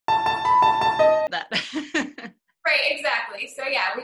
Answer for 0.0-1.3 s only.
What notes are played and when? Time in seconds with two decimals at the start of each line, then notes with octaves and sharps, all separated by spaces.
0.08 A5
0.26 A5
0.45 B5
0.62 A5
0.81 A5
0.99 D#5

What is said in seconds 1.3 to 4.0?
that. right, exactly. So yeah, we